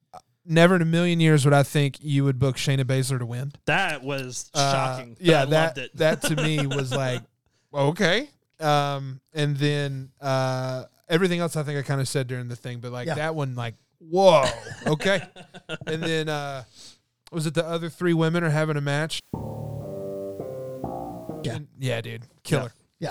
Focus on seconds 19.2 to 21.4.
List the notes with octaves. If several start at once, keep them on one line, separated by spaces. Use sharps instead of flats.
D1
G2
C3
A#1
D#3